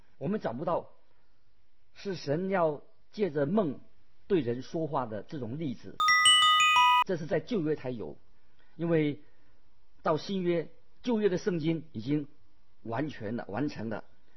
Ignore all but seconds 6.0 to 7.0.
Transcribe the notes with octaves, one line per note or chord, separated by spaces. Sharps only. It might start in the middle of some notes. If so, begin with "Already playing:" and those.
Already playing: D#6
B6
F#7
D#6
D#7
B5